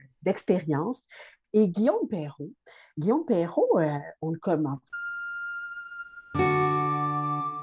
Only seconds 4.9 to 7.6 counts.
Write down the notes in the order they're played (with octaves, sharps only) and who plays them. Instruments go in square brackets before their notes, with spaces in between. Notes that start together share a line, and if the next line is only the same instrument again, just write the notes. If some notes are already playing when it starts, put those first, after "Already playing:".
[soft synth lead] F6
[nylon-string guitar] D3 F#4 [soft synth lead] D6